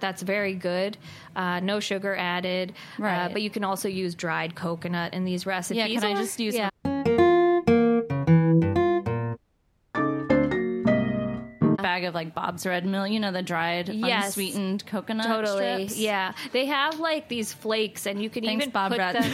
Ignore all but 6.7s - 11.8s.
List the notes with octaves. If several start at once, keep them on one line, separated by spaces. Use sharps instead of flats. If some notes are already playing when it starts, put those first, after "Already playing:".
C#4
A#3
F4
A#3
C#3
E3
G2
F4
A#2
C#3 D#4 A4 D6 A6
D2 C4 D4 C5 A6 C7
F#3 A#3 A#6
C2 G#2 A#3 D#5 B6
A#2 D#3 G3 A3 D#4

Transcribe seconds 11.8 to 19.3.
a bag of like Bob's Red Mill? You know, the dried, Yes. unsweetened coconut Totally, strips? yeah. They have like these flakes, and you can Thanks, even Bob put Red- them.